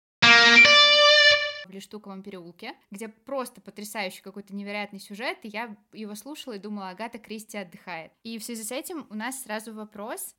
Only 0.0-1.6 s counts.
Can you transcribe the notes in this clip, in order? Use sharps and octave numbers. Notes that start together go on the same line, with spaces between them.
A#3
D5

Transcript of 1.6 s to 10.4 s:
в Лештуковом переулке, где просто потрясающий какой-то невероятный сюжет, и я его слушала и думала, Агата Кристи отдыхает. И в связи с этим у нас сразу вопрос.